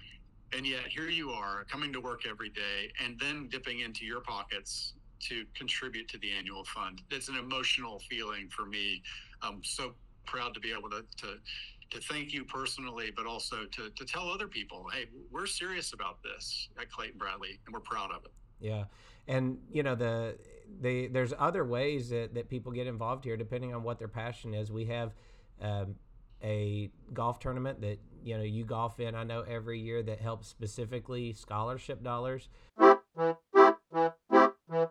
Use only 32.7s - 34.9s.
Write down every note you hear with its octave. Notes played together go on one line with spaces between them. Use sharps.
A3 C4 E4 G4
E3
A3 C4 E4 G4
E3
A3 C4 E4 G4
E3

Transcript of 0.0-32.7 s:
And yet here you are coming to work every day and then dipping into your pockets to contribute to the annual fund. It's an emotional feeling for me. I'm so proud to be able to, to to thank you personally, but also to, to tell other people, hey, we're serious about this at Clayton Bradley and we're proud of it. Yeah. And you know, the the there's other ways that, that people get involved here depending on what their passion is. We have um, a golf tournament that you know you golf in. I know every year that helps specifically scholarship dollars